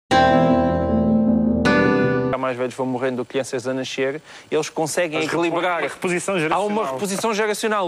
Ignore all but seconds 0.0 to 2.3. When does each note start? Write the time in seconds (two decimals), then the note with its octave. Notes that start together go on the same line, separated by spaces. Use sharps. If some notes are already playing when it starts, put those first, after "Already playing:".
0.11 E1 C4 E4
0.31 E2
0.49 E2
0.69 E1
0.89 A3
1.08 A3
1.27 E2
1.46 E1
1.65 G3 B3 D4
1.85 C3
2.04 C3